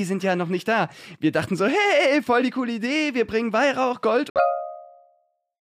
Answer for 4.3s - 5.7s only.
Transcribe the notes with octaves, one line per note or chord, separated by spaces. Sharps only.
C#5 D#5 F5 D#6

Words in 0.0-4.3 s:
sind ja noch nicht da. Wir dachten so, hey, voll die coole Idee, wir bringen Weihrauch, Gold